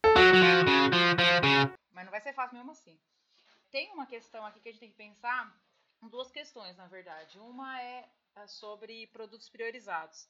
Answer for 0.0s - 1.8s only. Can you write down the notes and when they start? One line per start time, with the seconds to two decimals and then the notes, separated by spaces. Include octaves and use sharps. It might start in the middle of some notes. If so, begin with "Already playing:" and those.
0.04 A4
0.16 F#3 F#4
0.33 F#3
0.42 F3
0.67 C#3
0.92 F3
1.19 F3
1.43 C#3